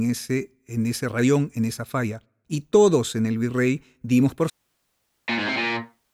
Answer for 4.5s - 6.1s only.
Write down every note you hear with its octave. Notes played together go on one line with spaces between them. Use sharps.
A#2
G#2
C3
A#2